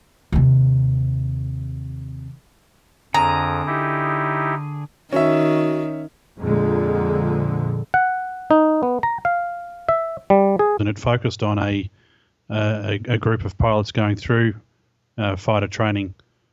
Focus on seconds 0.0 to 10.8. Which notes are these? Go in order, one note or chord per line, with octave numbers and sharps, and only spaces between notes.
D#2 C3
F2 D3 G#4 A#5
D#4 E4 G4
D#3 C#4 F#4 E5
F2 A#2 D3 G#3
F#5
D#4
B3
A#5
F5
E5
G3
G#4